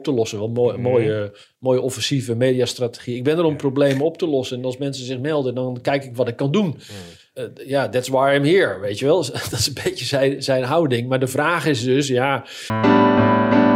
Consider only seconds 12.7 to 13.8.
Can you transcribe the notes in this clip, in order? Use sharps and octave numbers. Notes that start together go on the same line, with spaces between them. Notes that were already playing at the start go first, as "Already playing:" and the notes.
Already playing: A2
G3 B3 D4
A2
G3 B3 D4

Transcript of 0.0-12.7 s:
te lossen. Wel mooi, mm. mooie, mooie offensieve mediastrategie. Ik ben er om problemen op te lossen. En als mensen zich melden, dan kijk ik wat ik kan doen. Mm. Ja, that's why I'm here, weet je wel. dat is een beetje zijn, zijn houding. Maar de vraag is dus, ja,